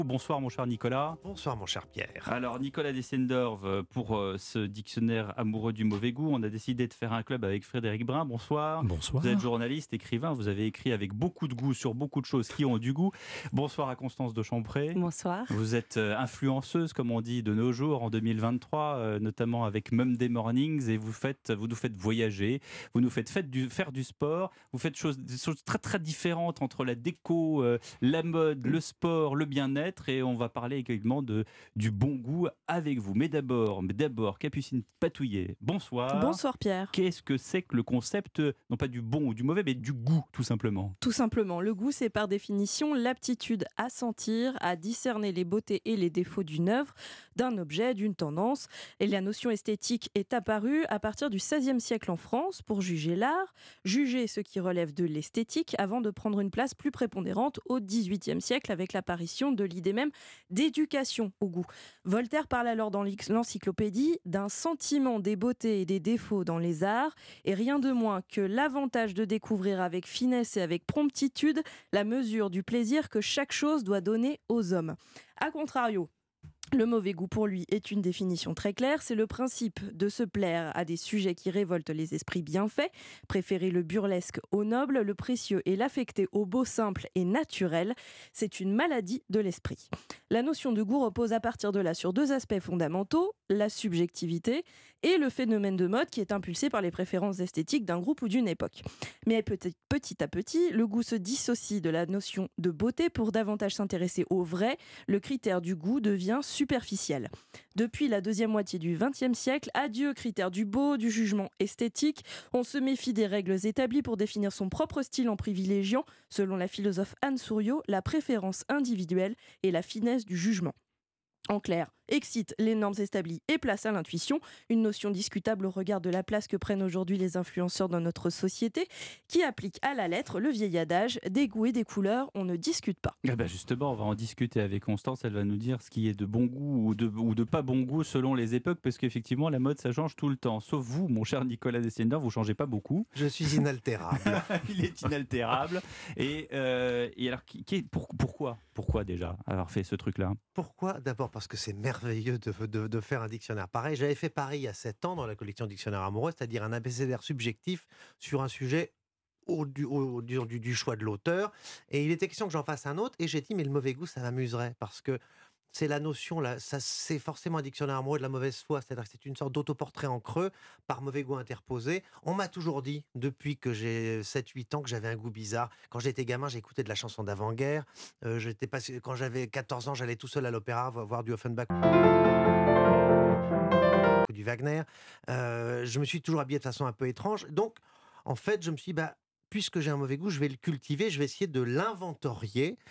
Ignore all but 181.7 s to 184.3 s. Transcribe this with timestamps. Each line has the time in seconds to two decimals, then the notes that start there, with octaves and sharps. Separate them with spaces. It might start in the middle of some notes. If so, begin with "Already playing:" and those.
Already playing: F2
181.82 C3 F3 A3 E4
181.93 F4
182.03 F2 A4
182.24 C3 F3 A3 A4
182.45 F2 A4
182.66 C3 F3 A3 D5
182.76 C5
182.85 F2 A#4
182.93 C5
183.08 C3 F3 A3
183.29 F2
183.51 E3 G3
183.71 F2 C5
183.82 D5
183.92 E3 G3 C5
184.04 A#4